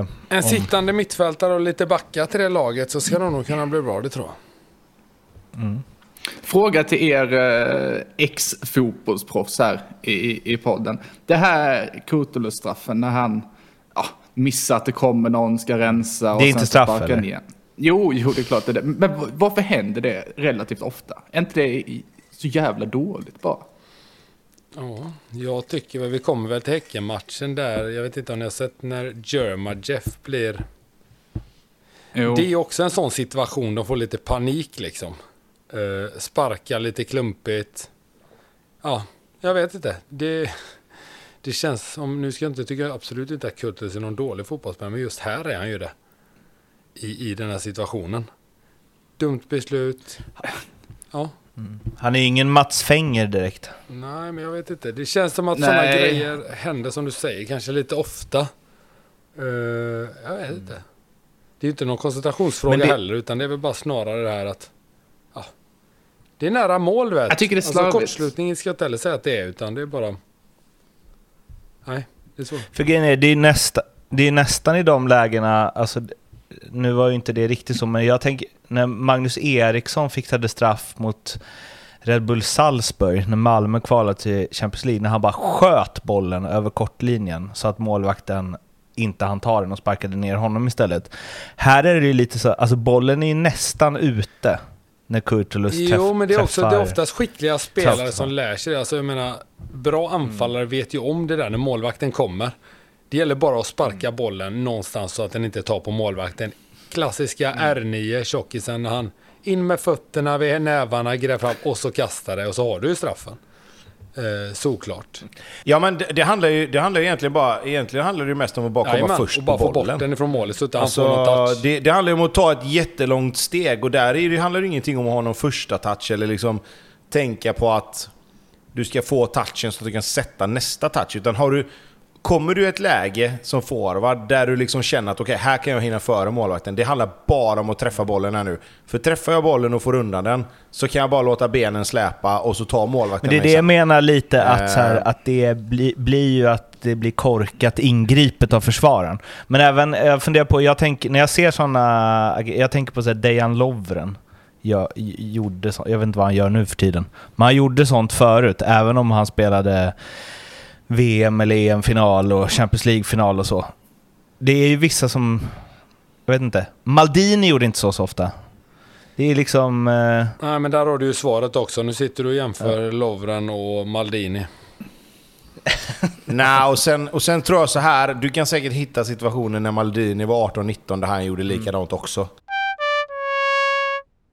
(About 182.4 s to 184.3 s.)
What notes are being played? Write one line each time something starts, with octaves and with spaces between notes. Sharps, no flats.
G5
D5
C#5